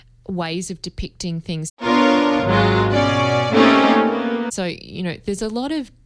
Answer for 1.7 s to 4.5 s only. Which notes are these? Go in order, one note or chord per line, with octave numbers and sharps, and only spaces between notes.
B3 D4 F4 A#4 C#5
G#1 F#3 G#3 F4
B2 C#4 D5
A3 A#3 C4 C#4 D#4 G4
A#3 B3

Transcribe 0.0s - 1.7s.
ways of depicting things.